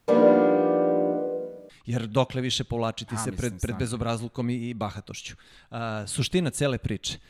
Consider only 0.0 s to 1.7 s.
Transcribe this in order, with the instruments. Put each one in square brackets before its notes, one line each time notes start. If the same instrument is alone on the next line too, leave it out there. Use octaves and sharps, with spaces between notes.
[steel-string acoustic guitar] F3 G3 A#3 B3 D4 D#4